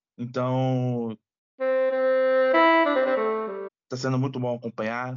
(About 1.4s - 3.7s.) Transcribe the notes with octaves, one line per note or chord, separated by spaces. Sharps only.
C4
C4
E4
D4
C4
C4
A3
G3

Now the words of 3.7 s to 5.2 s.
Está sendo muito bom acompanhar.